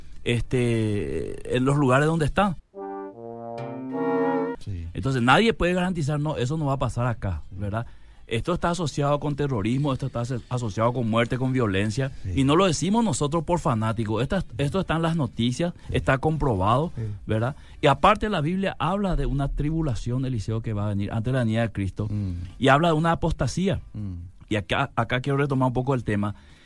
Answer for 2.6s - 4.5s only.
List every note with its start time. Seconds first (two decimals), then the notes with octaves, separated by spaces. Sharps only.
2.75 G3 D4 G4
3.13 A#2
3.58 C3
3.93 E3 C#4 A#4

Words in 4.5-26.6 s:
Sí. Entonces, nadie puede garantizar, no, eso no va a pasar acá, ¿verdad? Esto está asociado con terrorismo, esto está aso- asociado con muerte, con violencia, Sí. y no lo decimos nosotros por fanáticos, Estas- esto está en las noticias, está comprobado, Sí. ¿verdad? Y aparte la Biblia habla de una tribulación, Eliseo, que va a venir antes de la venida de Cristo, Mm. y habla de una apostasía. Mm. Y acá, acá quiero retomar un poco el tema.